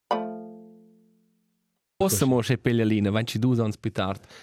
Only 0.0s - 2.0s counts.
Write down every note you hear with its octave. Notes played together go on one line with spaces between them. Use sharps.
F3 A3 B5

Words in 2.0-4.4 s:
ossa mo se peglialina, wenn ci anni più tardi,